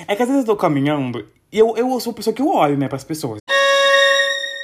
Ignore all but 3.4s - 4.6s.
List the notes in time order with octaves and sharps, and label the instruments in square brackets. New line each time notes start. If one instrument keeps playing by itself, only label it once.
[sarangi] C#5 [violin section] A#6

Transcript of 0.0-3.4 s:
É que às vezes eu tô caminhando e eu, eu sou uma pessoa que eu olho, né, pras pessoas.